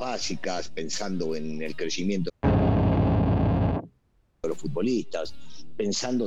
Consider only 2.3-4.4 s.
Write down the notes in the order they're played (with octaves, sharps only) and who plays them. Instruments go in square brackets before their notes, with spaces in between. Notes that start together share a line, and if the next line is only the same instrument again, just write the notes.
[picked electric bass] A1 F2 G#2 C#3